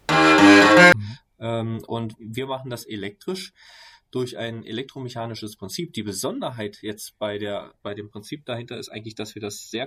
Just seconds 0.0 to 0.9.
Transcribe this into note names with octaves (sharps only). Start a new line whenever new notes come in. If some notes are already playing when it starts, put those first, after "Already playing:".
D#2
G2
G#2
F3